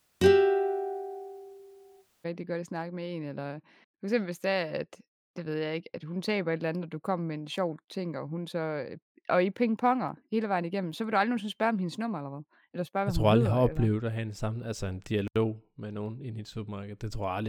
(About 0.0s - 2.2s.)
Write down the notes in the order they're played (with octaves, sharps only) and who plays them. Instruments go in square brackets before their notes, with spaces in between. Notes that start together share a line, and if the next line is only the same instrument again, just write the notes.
[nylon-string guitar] F#4 G4 E5